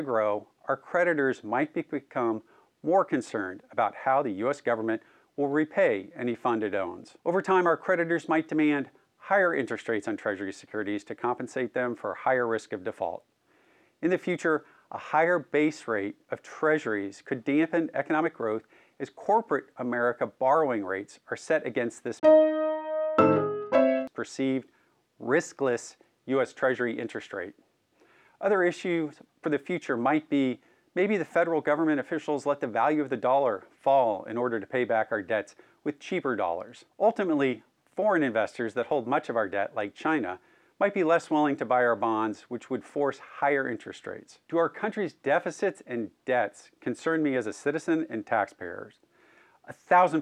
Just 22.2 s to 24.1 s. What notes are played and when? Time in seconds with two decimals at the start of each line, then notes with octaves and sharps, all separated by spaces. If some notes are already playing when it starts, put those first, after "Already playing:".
22.23 D#4 D#5
23.18 A2 D#3 A3 C5 E6
23.36 G#4
23.72 C4 C5 C#5 E5